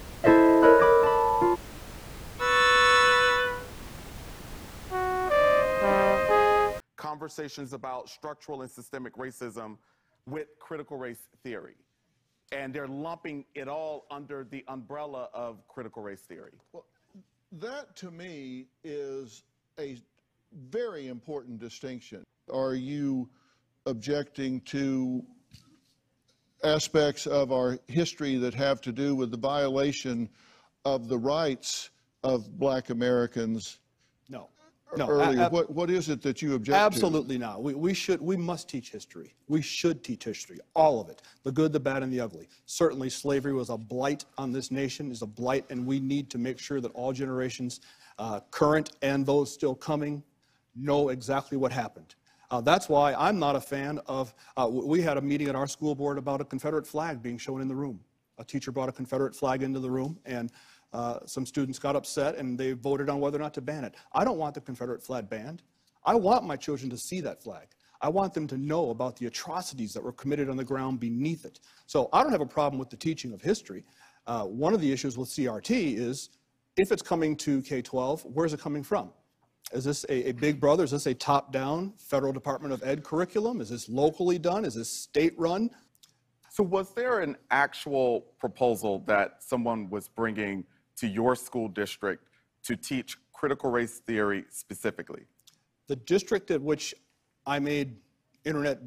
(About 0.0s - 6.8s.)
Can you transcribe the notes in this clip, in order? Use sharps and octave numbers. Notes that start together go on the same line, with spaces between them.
E4 A4 C5 D#5 E5
A#4 C#5 D#5 B5 E6 F#6
B5 D6 G#6 A#6
A5 B5
F4
B4 C#6 E6 A6
F#4
C5 D5 D#5
G3
G#4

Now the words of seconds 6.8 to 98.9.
conversations about structural and systemic racism with critical race theory. And they're lumping it all under the umbrella of critical race theory. Well, that to me is a very important distinction. Are you objecting to aspects of our history that have to do with the violation of the rights of black Americans no. No, earlier. what, what is it that you object absolutely to? Absolutely not. We, we should we must teach history. We should teach history, all of it, the good, the bad, and the ugly. Certainly, slavery was a blight on this nation, is a blight, and we need to make sure that all generations, uh, current and those still coming, know exactly what happened. Uh, that's why I'm not a fan of. Uh, we had a meeting at our school board about a Confederate flag being shown in the room. A teacher brought a Confederate flag into the room, and uh, some students got upset and they voted on whether or not to ban it. I don't want the Confederate flag banned. I want my children to see that flag. I want them to know about the atrocities that were committed on the ground beneath it. So I don't have a problem with the teaching of history. Uh, one of the issues with CRT is if it's coming to K 12, where's it coming from? Is this a, a, big brother? Is this a top down federal Department of Ed curriculum? Is this locally done? Is this state run? So, was there an actual proposal that someone was bringing to your school district to teach critical race theory specifically? The district at which I made internet